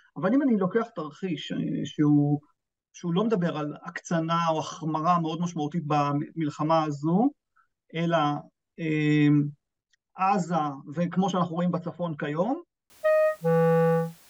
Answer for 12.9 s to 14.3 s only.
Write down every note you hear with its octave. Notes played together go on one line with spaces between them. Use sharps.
D#5
E3